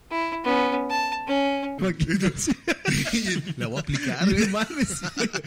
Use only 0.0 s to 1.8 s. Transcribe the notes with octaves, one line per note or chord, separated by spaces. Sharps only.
E4
B3 C#4
A5
C#4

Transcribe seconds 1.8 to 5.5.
Joaquín. La voy a aplicar, güey. No mames.